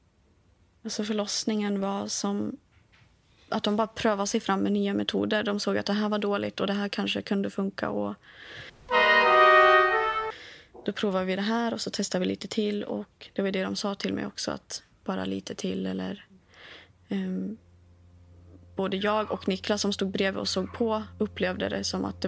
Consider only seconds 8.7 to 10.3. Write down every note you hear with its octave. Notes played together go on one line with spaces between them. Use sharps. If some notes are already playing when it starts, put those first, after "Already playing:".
G3 A#3 B4 D#5 A#5 C6
F#4 G4 D#5
A4